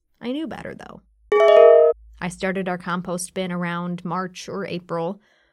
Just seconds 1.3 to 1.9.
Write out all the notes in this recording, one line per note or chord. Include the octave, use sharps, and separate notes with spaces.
G#4
E5
D#5
A#4